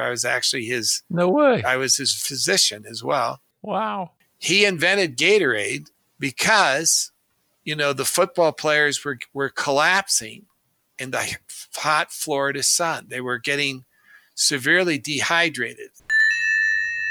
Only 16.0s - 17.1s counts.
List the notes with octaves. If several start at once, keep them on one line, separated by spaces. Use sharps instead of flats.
A6
A#6
E7